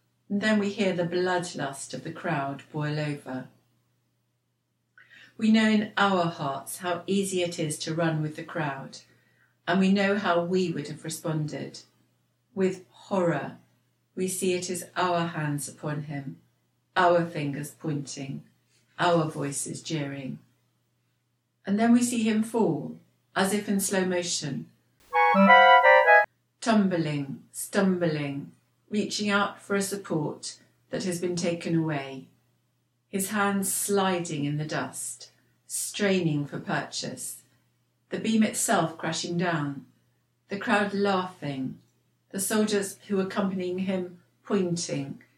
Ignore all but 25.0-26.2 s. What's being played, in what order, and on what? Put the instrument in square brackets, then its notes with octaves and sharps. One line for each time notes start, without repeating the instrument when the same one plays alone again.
[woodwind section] B4 G#5 A#5 C#6
G3 D5 E6
C5 F5 F#5 B5
C5 D5 G5 A#5 B5
B4 D#5 E5 G#5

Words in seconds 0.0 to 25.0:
and then we hear the bloodlust of the crowd boil over. We know in our hearts how easy it is to run with the crowd, and we know how we would have responded. With horror, we see it is our hands upon him, our fingers pointing, our voices jeering. And then we see him fall, as if in slow motion,